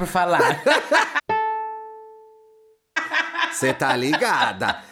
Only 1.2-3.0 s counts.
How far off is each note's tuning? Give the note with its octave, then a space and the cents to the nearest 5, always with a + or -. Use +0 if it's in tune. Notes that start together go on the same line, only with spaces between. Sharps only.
A4 -5